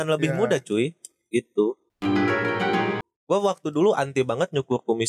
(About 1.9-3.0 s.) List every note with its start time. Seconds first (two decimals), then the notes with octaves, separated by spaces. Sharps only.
2.02 G2 A#2 G5
2.15 A3 E4 G#4 B4
2.28 A#4 C#5 E5
2.45 A#4 G5
2.60 A#2 G4 F#5 G5
2.73 G#3 D#4 C#5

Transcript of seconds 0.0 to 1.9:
Hmm, lebih iya. muda cuy itu